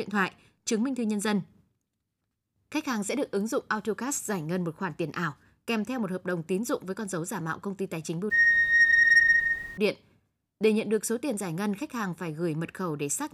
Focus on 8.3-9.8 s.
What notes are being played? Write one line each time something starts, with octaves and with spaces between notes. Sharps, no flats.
A#6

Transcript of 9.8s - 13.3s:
điện. Để nhận được số tiền giải ngân, khách hàng phải gửi mật khẩu để xác